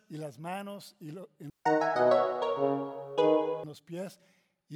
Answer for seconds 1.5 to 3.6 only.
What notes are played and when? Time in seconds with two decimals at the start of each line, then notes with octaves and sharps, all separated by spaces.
1.65 D#3 F#5 A#5
1.81 E5 G#5
1.96 B2 D#5 F#5
2.11 C#5 E5
2.42 A#4 C#5
2.57 C#3
3.18 D#3 G#4 B4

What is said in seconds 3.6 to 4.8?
los pies y